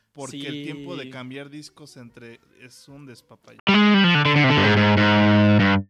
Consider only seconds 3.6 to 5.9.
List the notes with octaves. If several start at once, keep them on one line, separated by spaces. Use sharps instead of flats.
G3
G#3
G3
F3
D3
D3
D3
C3
D3
G2
G#2
G#2
G#2
G2